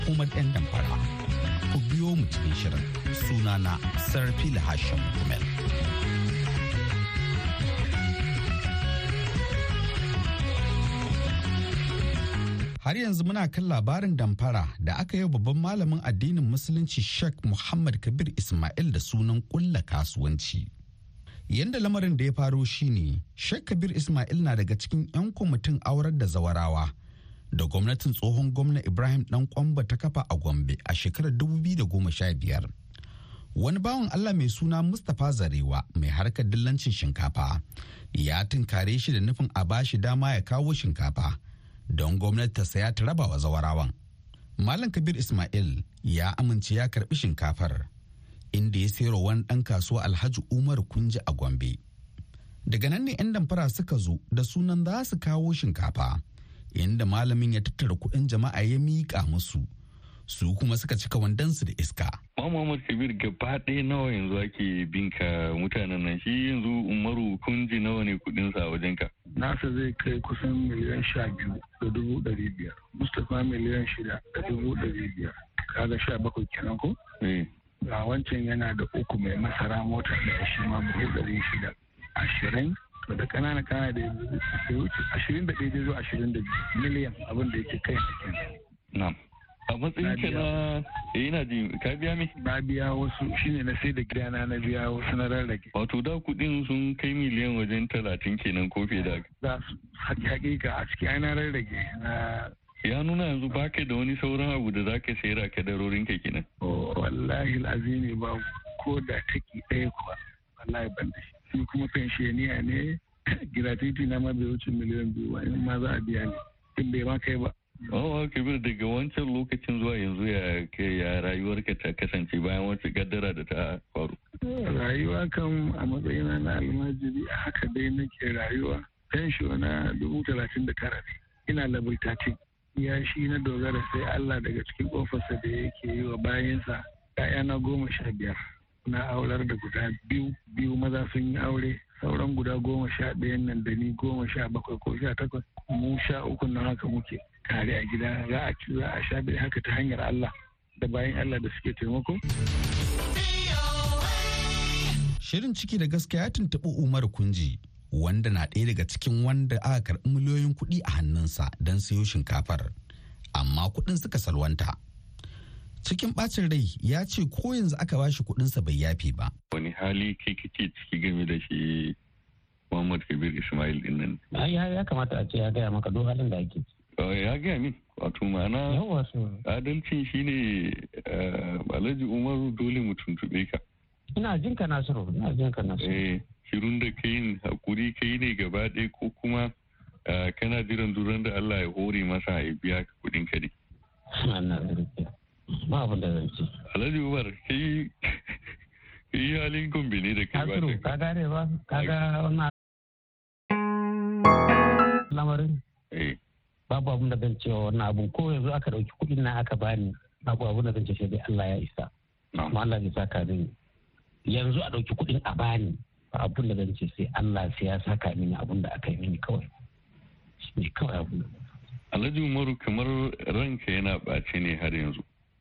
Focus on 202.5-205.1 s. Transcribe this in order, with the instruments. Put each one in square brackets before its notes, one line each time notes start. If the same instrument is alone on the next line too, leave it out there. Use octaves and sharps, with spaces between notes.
[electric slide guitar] G#3
[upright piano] E1 C#6 C7
[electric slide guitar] A#3 B3 G#4
[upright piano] E6